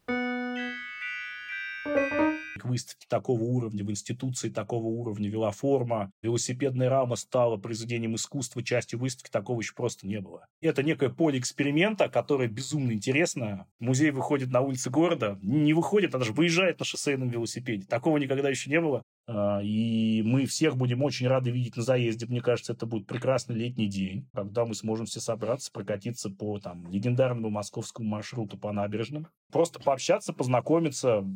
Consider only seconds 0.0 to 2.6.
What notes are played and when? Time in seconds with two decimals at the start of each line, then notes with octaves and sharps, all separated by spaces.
0.08 B3 D#6 F#6 A6 C#7
0.56 G#6 B6 E7 G7
1.01 F#6 B6 D7 F7
1.49 G6 B6 D7
1.86 D4
1.95 C#4 G6 B6 D#7
2.11 D4
2.19 D#4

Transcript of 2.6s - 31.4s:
к выставке такого уровня, в институции такого уровня велоформа. Велосипедная рама стала произведением искусства, частью выставки такого еще просто не было. Это некое поле эксперимента, которое безумно интересно. Музей выходит на улицы города, не выходит, а даже выезжает на шоссейном велосипеде. Такого никогда еще не было. А, и мы всех будем очень рады видеть на заезде. Мне кажется, это будет прекрасный летний день, когда мы сможем все собраться, прокатиться по там, легендарному московскому маршруту по набережным. Просто пообщаться, познакомиться.